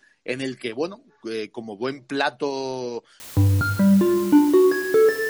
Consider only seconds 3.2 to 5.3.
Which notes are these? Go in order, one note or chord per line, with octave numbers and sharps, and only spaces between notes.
G2
F6
G3
F4
D4
F#4
G#6
A4
A6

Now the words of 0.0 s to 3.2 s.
en el que, bueno, eh, como buen plato